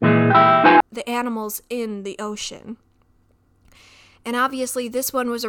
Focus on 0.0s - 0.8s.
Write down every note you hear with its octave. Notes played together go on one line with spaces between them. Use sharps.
A#2 E3 G#3
E4 G4
D#4 F4 B4 C5 G#5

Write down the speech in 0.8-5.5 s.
the animals in the ocean. And obviously, this one was a